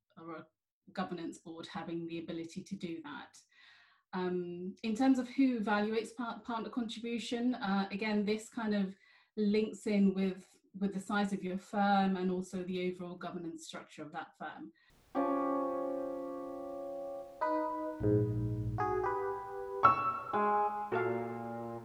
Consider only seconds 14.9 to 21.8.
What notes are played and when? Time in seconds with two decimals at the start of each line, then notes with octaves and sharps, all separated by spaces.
15.15 F3 C#4 G4
17.41 D#4 B4
18.00 A#1 G#2
18.78 F#4 G#4
19.04 G4 B4
19.83 C#6 E6
20.33 G#3
20.92 A#2 F#4 A4 F5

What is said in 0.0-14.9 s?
or, a, governance board having the ability to do that. Um, in terms of who evaluates part, partner contribution, uh, again, this kind of links in with, with the size of your firm and also the overall governance structure of that firm.